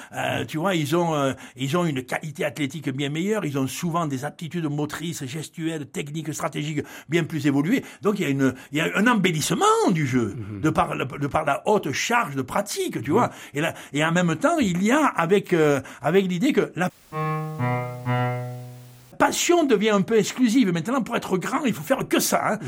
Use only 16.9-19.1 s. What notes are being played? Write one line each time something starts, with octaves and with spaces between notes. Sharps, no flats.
D#3
B2
B2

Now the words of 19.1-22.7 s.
passion devient un peu exclusive. Maintenant, pour être grand, il faut faire que ça, hein.